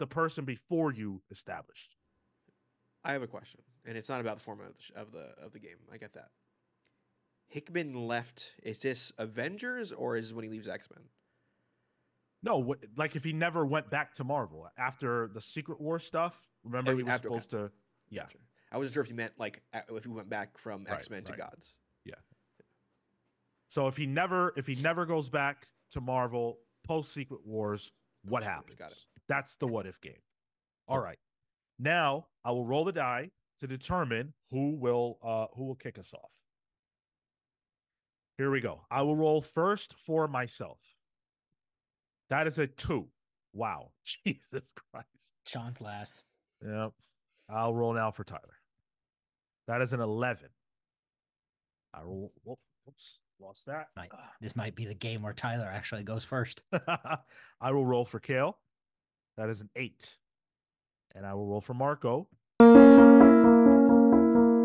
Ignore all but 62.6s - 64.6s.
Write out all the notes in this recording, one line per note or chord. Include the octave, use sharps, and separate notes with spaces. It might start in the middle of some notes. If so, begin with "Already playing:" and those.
Already playing: A#3
C#4
A#3
E4
A#3
C#4
A#3
E4
A#3